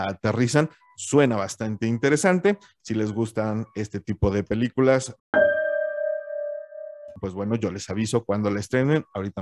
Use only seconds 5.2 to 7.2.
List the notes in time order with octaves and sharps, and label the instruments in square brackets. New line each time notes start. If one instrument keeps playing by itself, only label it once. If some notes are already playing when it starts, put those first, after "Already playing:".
[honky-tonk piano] D5 D#5 G6